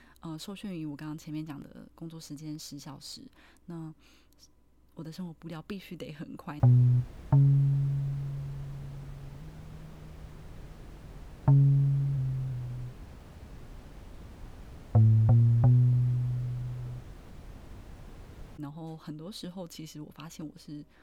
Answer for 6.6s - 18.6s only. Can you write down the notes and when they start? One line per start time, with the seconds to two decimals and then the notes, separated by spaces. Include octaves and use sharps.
6.63 B2
7.32 C#3
9.40 D#3
10.79 D3
11.48 C#3
12.17 C3
12.52 B2
14.95 A2
15.29 A#2
15.64 B2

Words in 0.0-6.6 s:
呃，受限于我刚刚前面讲的工作时间十小时，那我的生活步调必须得很快。